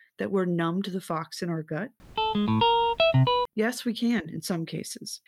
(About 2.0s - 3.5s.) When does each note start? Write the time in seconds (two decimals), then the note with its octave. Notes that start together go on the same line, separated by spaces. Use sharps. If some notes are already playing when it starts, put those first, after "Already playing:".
2.18 A4
2.35 G#3
2.48 A2
2.61 A#4
3.00 E5
3.14 C3
3.27 B4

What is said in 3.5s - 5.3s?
Yes, we can in some cases.